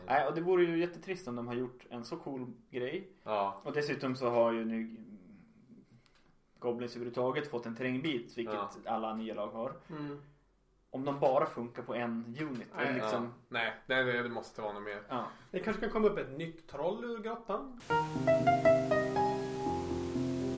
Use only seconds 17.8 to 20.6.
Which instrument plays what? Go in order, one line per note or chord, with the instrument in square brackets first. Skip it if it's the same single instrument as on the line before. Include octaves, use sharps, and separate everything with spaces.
[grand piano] D#3 [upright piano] A#4
[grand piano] C3
[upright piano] E5
[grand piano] C3
[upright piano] F5
[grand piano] C3 [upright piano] E5
[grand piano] G3 [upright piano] D#5
[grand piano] G3 [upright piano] G#5
[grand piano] G3
F2
F2
C3
G3